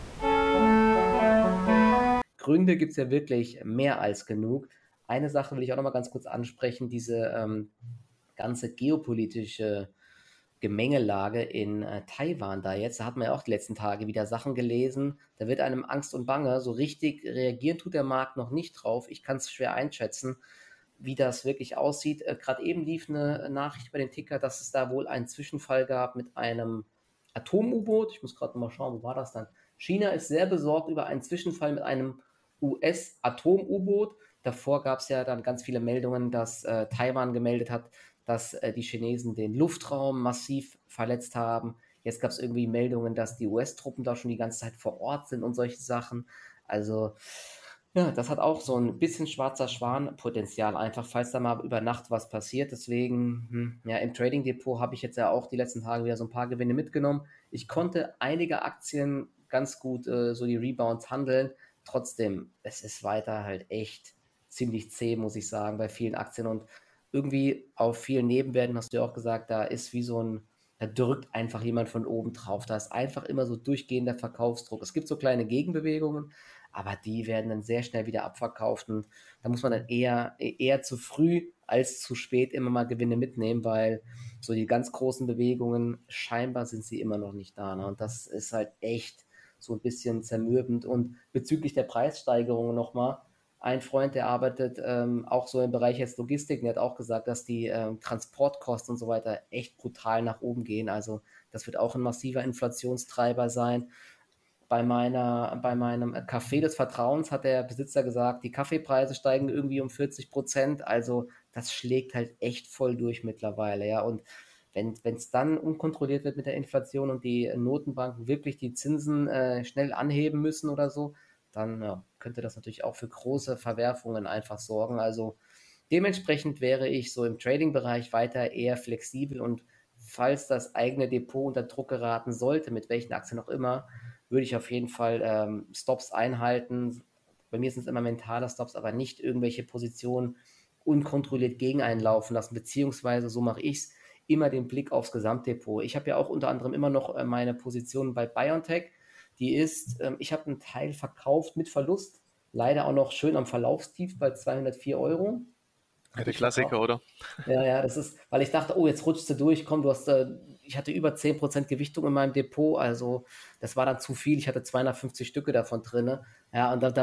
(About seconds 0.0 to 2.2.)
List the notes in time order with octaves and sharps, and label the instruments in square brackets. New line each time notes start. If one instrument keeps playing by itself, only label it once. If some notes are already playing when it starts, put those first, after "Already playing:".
[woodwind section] C#4 [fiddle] A4
[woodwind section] F#3
A3
F#3
B3
A3
F#3
[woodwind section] A3 [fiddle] B4
[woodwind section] B3